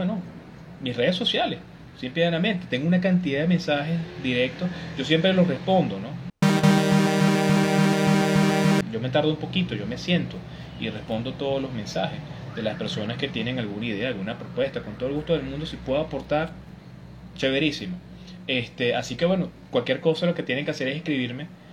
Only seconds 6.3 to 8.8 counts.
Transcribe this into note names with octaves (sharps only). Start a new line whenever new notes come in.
D#3 G3
D#3 G3